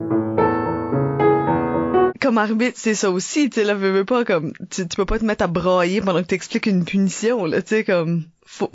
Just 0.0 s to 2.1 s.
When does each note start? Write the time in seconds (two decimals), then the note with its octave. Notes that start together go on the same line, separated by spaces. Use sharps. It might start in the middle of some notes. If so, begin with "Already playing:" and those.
Already playing: A2 E3
0.10 A2
0.37 E2 A4
0.66 E2
0.92 C#3
1.20 E3 G#4
1.47 E2
1.74 E2
1.94 F#4